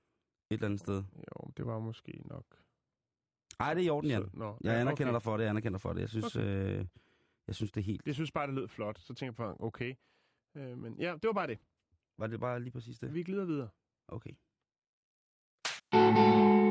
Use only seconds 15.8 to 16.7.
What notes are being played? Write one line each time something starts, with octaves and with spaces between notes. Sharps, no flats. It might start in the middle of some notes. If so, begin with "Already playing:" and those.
A2 F#4 A4
G#3 F#4 A4
G#3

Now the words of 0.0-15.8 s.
Et eller andet sted. Jo, det var måske nok... Ej, det er i orden, Jan. Så- Nå, Jeg ja, anerkender okay. dig for det, jeg anerkender dig for det. Jeg synes, Okay. øh, jeg synes det er helt... Jeg synes bare, det lød flot. Så tænker jeg på, okay. Øh, men ja, det var bare det. Var det bare lige præcis det? Vi glider videre. Okay.